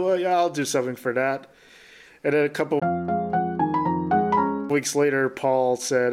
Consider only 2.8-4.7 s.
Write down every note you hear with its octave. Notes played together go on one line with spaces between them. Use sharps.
F2 F5
G#3 F5
F2 F#5
D#3 G#5
B5
F2 A#5
G#3 F#5
B5
C#4 A#5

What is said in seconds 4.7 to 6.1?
weeks later, Paul said,